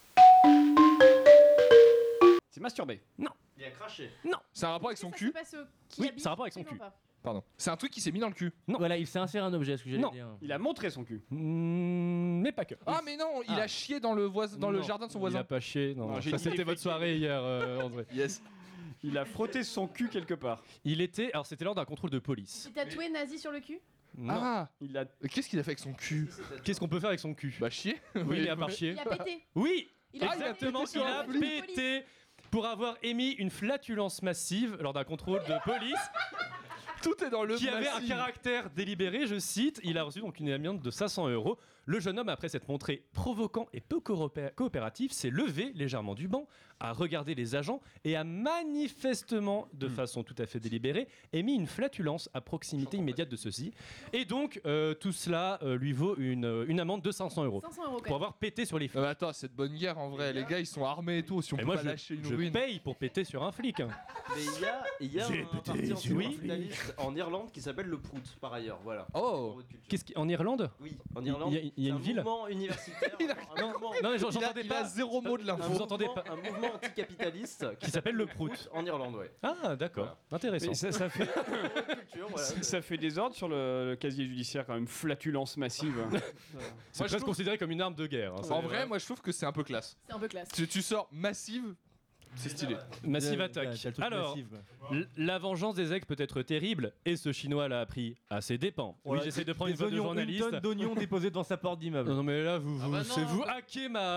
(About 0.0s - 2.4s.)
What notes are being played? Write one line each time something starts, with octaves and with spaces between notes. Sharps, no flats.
F#5
D4
D#4
C5
D5
B4
A#4
F4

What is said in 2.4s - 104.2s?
C'est masturbé. Non. Il a craché. C'est un rapport avec son Ça cul passe au- qui Oui, habite ça a rapport avec son absolument cul. pas. Pardon. C'est un truc qui s'est mis dans le cul. Non. Voilà, il s'est inséré un objet, ce que j'allais Non. dire. Il a montré son cul. Mm, mais pas que. Ah mais non, il Ah. a chié dans le voisin, dans le Non, jardin de son Il voisin. a pas chié. Non, Non, non, j'ai ça dit c'était votre soirée hier, euh, André. Yes. Il a frotté son cul quelque part. Il était. Alors c'était lors d'un contrôle de police. Il est tatoué nazi sur le cul Non. Ah Il a. Qu'est-ce qu'il a fait avec son cul Qu'est-ce qu'on peut faire avec son cul Bah chier. Oui, il a part chier. Il a pété. Oui, Il a exactement. pété Il sur a police. pété pour avoir émis une flatulence massive lors d'un contrôle de police Tout est dans le qui avait un caractère délibéré, je cite. Il a reçu donc une amende de 500 euros. Le jeune homme, après s'être montré provoquant et peu coopé- coopératif, s'est levé légèrement du banc, a regardé les agents et a manifestement, de Hmm. façon tout à fait délibérée, émis une flatulence à proximité immédiate de ceux-ci. Et donc, euh, tout cela euh, lui vaut une, euh, une amende de 500 euros 500 euros pour avoir pété sur les flics. Euh, attends, c'est de bonne guerre en vrai. Les gars, ils sont armés et tout. Si on Et peut moi, pas je, lâcher une je ruine. paye pour péter sur un flic. hein. Mais il y a, y a J'ai un pété parti sur un anticapitaliste en Irlande qui s'appelle le Prout, par ailleurs. Voilà. Oh. Qu'est-ce qui... En Irlande? Oui, en Irlande. Il y a- il y a une un ville mouvement universitaire. un mouvement, Non, mais j'entendais pas. zéro mot de un l'info. Vous entendez mouvement- pas Un mouvement anticapitaliste Qui s'appelle le Prout. en Irlande, ouais. Ah, d'accord. Intéressant. Mais ça, ça fait, Culture, voilà. ça fait des ordres sur le, le casier judiciaire quand même. Flatulence massive. C'est presque trouve- considéré comme une arme de guerre. hein, En vrai, moi je trouve que c'est un peu classe. C'est un peu classe. Tu, tu sors massive, c'est stylé. Massive attaque. ouais, Alors, la vengeance des ex peut être terrible, et ce chinois l'a appris à ses dépens. oui, j'essaie de des prendre une voix de oignons, journaliste. Une tonne d'oignons déposés devant sa porte d'immeuble. Non, non, mais là, vous, Ah vous, bah c'est vous hacker ma,